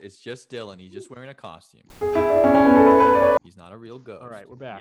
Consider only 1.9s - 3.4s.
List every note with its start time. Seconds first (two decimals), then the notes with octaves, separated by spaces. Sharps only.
2.01 G#4
2.15 E4
2.30 D4
2.44 C#4
2.55 C#4
2.65 B3
2.76 A4
2.87 B4
3.00 B4
3.15 D5
3.22 C#5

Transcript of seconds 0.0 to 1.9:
It's just Dylan. He's just wearing a costume.